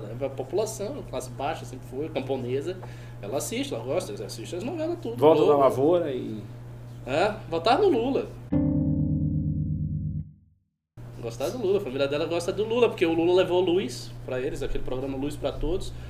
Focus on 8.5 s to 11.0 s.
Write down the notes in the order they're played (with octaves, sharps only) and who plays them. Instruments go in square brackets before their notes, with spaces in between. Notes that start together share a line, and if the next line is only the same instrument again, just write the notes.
[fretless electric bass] G1 D#2 C4 D4